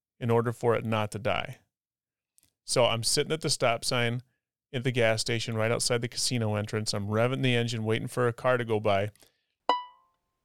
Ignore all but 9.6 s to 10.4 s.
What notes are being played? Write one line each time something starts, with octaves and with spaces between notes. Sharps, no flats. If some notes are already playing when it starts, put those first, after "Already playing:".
B5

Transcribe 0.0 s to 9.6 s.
in order for it not to die. So I'm sitting at the stop sign at the gas station right outside the casino entrance. I'm revving the engine, waiting for a car to go by.